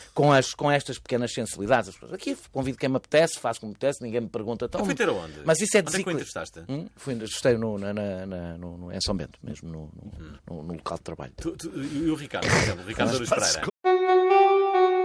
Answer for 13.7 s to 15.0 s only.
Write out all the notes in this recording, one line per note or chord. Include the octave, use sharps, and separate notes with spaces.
F#4
F#4
G4
F#4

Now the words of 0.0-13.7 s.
com, as, com estas pequenas sensibilidades. As pessoas, Aqui convido quem me apetece, faço como me apetece, ninguém me pergunta. Então, Foi ter aonde? Mas isso é Onde é que o desequilíbrio. entrevistaste? Hum? Fui, entrevistei no, na, na- na- no- no- em São Bento, mesmo no, no- no- no local de trabalho. Tu- tu- e o Ricardo, por exemplo, o Ricardo Aruz Pereira.